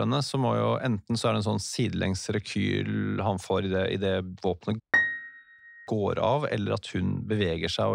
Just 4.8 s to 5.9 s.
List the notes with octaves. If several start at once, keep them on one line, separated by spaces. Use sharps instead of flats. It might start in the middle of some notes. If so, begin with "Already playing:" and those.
A#6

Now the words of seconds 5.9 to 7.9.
går av, eller at hun beveger seg